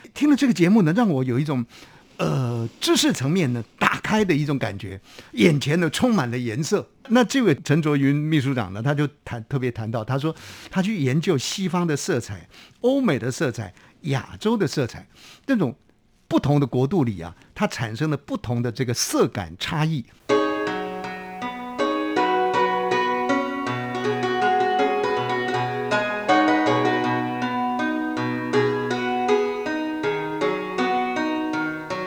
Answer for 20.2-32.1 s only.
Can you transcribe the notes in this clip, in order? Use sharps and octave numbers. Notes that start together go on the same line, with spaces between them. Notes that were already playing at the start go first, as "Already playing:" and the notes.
D#4 G#4 C#5
F#3
F#3
B3
D#4 G#4 C#5
F#3 F#4 B4
F#3 F#4 B4
B3 F#4 B4
C#4
B2
F#4
B2 G#4
F#4
G#3 G#4
F#4
C#4 G#4
F#4 B4
B2
F#4
F#4
B2 G#4
G#3 D#5 G#5
D#4 C#5 F#5
B4 D#5
B2 G#4 C#5
F#4 B4
B2
B3
D#4
B2
B2 G#4
B3 F#4
B3 G#4
D#4
D#3 G#4
F#3 G#4
B3 F#4
D#4
D#3
F#3